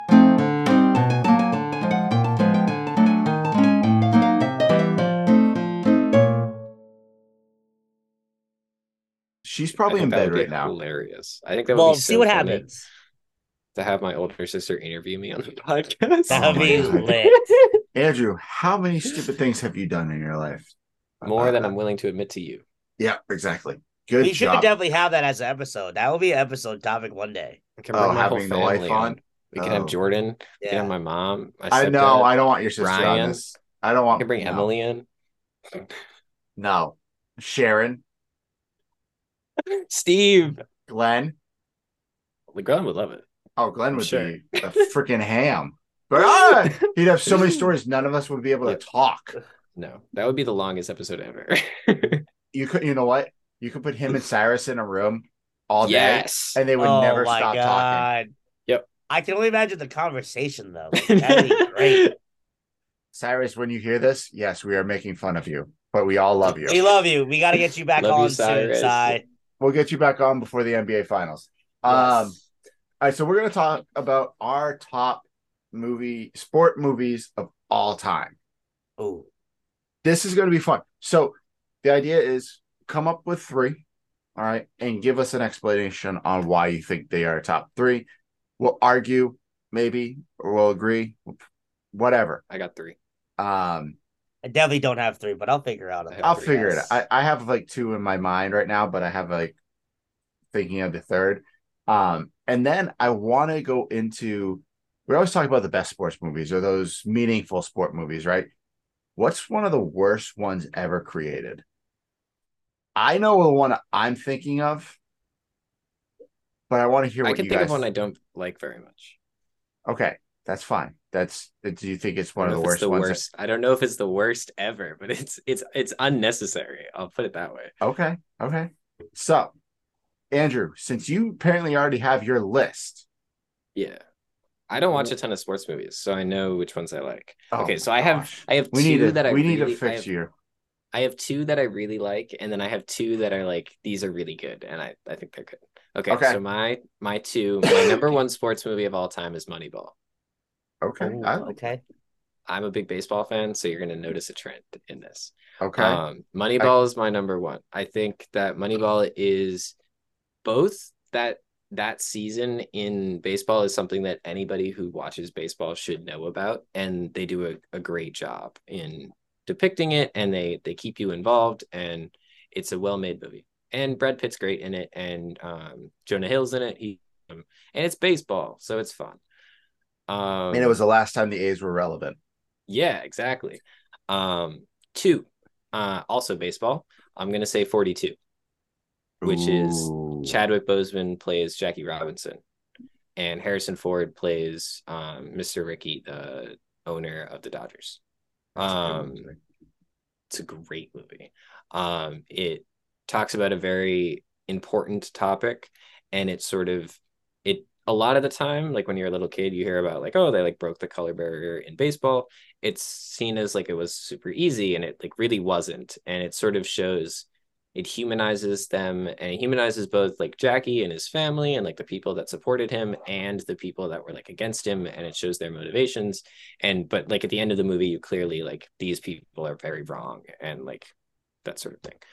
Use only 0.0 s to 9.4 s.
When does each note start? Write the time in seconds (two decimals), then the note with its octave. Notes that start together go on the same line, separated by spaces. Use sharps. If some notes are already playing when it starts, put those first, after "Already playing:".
Already playing: G#5
0.08 F3 A3 C4 D#4
0.38 D3
0.66 G3 C4 D#4
0.95 B2 A5
1.10 G#5
1.24 F#3 A#3 A5
1.39 G#5
1.52 D3 A5
1.72 G#5
1.81 F3 G#3
1.91 F#5
2.11 A#2 G5
2.24 A5
2.39 F3 G#3 B3 G#5
2.54 G5
2.67 D3 G#5
2.87 A5
2.97 F#3 A3 D4
3.06 G#5
3.26 D#3 G#5
3.45 A5
3.54 G#3 C#4
3.63 G#5
3.83 A2 G5
4.02 F5
4.13 F#3 A#3 D#4
4.22 F5
4.40 C3 E5
4.60 D#5
4.69 E3 G3 B3
4.79 E5
4.98 F3 D5
5.27 A3 C4 D#4
5.55 F3
5.85 A3 C4 D#4
6.13 A#2 C#5